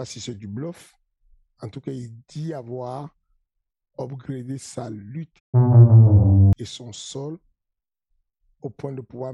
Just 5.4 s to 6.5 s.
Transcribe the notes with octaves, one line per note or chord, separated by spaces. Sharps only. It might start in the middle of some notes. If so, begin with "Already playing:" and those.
B2
A#2
A2
G#2
F#2
G2